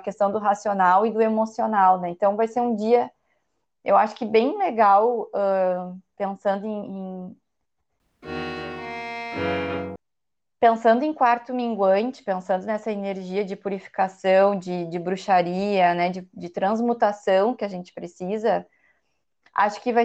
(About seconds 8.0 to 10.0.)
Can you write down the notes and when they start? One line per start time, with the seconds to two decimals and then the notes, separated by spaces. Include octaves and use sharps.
8.24 E2 D#3 F#4
8.79 A#3
9.34 F#2 C#3 E3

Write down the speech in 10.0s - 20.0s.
pensando em quarto minguante, pensando nessa energia de purificação, de, de bruxaria, né? De, de transmutação que a gente precisa acho que vai